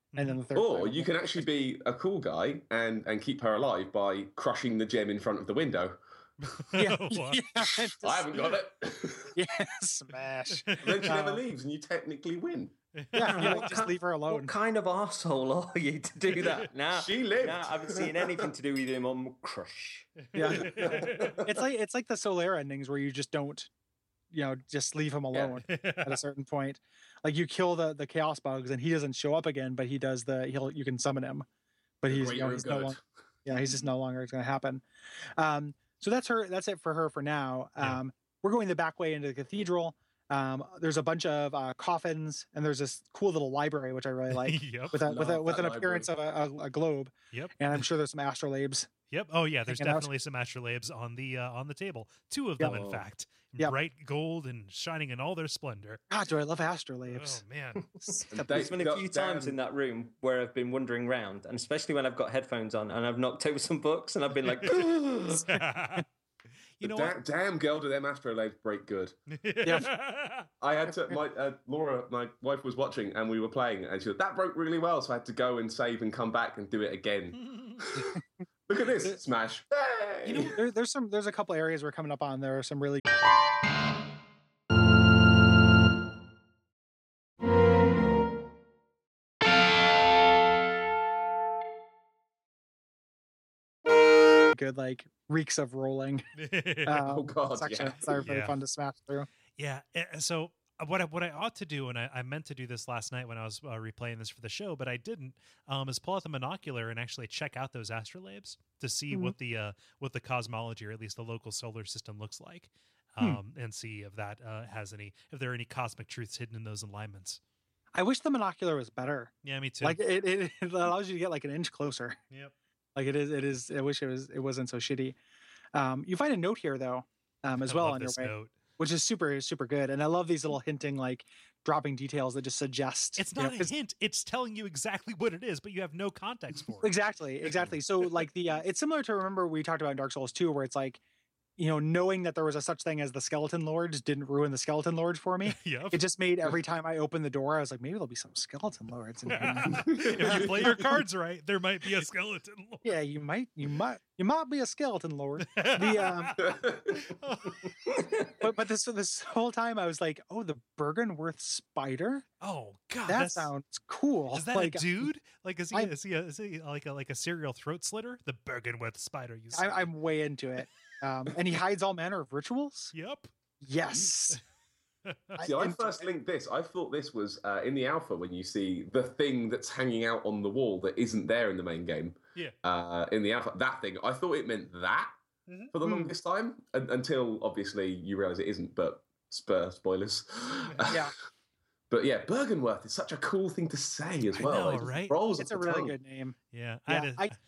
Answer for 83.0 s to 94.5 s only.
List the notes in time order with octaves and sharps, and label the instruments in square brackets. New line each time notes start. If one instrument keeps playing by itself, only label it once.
[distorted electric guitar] D5 [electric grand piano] G6 A#6
[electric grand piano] A5 B5 C6
[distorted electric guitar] D2 G#3 [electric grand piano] C7
[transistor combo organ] F2 A2 F6
[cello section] F#2 F3 A#3 C4 A#4 B4
D2 A#4
[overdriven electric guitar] A4 F5
[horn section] G#2 D#4 A#4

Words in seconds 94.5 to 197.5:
good like reeks of rolling um, Oh, God, sections yeah. that are very Yeah. fun to smash through Yeah. So uh, what I, what I ought to do, and I, I meant to do this last night when I was uh, replaying this for the show, but I didn't, um, is pull out the monocular and actually check out those astrolabes to see Mm-hmm. what the uh, what the cosmology or at least the local solar system looks like, Hmm. um, and see if that uh, has any if there are any cosmic truths hidden in those alignments. I wish the monocular was better Yeah, me too. like it, it, it allows you to get like an inch closer yep. like it is it is i wish it was it wasn't so shitty um you find a note here though um as I well on your way note. which is super super good and i love these little hinting like dropping details that just suggest It's you know, not a hint. It's telling you exactly what it is, but you have no context for it. Exactly, exactly. So like the uh, it's similar to remember we talked about in Dark Souls 2 where it's like you know knowing that there was a such thing as the skeleton lords didn't ruin the skeleton lords for me. Yep. It just made every time I opened the door I was like maybe there'll be some skeleton lords in here. if you play your cards right, there might be a skeleton. lord. yeah, you might you might you might be a skeleton lord. The um but but this this whole time I was like, "Oh, the Byrgenwerth spider? Oh God, That sounds cool." Is that like a dude? Like is he, I- is he, a, is he like a like a serial throat slitter? The Byrgenwerth spider. You? I, I'm way into it. Um, and he hides all manner of rituals. yep. Yes. See, I first linked this. I thought this was uh, in the alpha when you see the thing that's hanging out on the wall that isn't there in the main game. Yeah. Uh, in the alpha, that thing. I thought it meant that for the longest time un- until obviously you realize it isn't. But spur spoilers. Yeah. but yeah, Byrgenwerth is such a cool thing to say as I well. know, It right? Rolls It's a really tongue. good name. Yeah. I Yeah, had a, I-